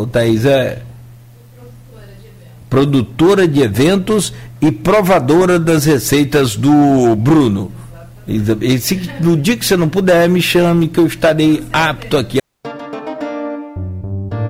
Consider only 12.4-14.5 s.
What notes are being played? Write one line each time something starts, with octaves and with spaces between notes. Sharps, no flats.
A#3 D4
A#3 D4
A3 C4
C4 D#4
A#3 D4
F#2
G2
A2 A#3 D4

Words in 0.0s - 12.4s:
Thaís? É produtora de eventos e provadora das receitas do Bruno. E, se, no dia que você não puder, me chame que eu estarei apto aqui